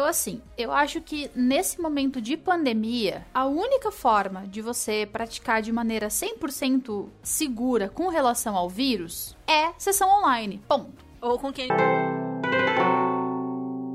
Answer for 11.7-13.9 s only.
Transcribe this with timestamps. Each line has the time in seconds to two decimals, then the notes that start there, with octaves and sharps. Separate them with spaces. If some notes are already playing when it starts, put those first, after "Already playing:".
Already playing: C3 E3 G3 G4 A4
11.78 C5
12.44 B4
12.52 C5
12.59 B4
12.67 A4
12.76 C3 F#3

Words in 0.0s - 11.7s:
assim, eu acho que nesse momento de pandemia, a única forma de você praticar de maneira 100% segura com relação ao vírus é sessão online. Ponto. Ou com quem